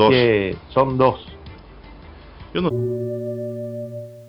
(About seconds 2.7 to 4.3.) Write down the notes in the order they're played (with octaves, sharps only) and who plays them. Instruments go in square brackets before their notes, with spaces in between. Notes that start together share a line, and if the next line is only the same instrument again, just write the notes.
[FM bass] A#2 [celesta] F#4 [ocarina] D5